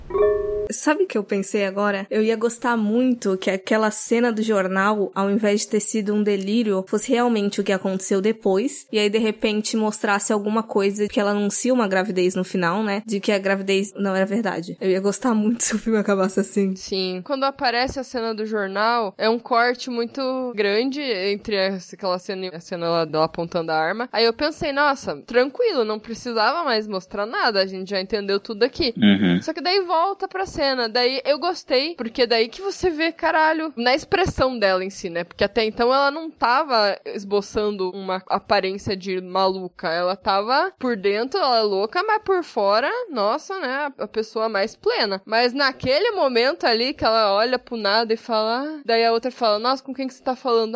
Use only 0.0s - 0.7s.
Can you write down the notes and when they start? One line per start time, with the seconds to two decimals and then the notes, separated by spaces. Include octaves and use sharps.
0.10 F4
0.14 G4
0.18 G#4
0.22 D#5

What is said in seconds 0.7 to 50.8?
Sabe o que eu pensei agora? Eu ia gostar muito que aquela cena do jornal, ao invés de ter sido um delírio, fosse realmente o que aconteceu depois. E aí, de repente, mostrasse alguma coisa que ela anuncia uma gravidez no final, né? De que a gravidez não era verdade. Eu ia gostar muito se o filme acabasse assim. Sim. Quando aparece a cena do jornal, é um corte muito grande entre aquela cena e a cena lá dela apontando a arma. Aí eu pensei, nossa, tranquilo, não precisava mais mostrar nada, a gente já entendeu tudo aqui. Uhum. Só que daí volta pra cena. Daí eu gostei, porque daí que você vê, caralho, na expressão dela em si, né? Porque até então ela não tava esboçando uma aparência de maluca. Ela tava por dentro, ela é louca, mas por fora, nossa, né? A pessoa mais plena. Mas naquele momento ali que ela olha pro nada e fala. "Ah", daí a outra fala, nossa, com quem que você tá falando?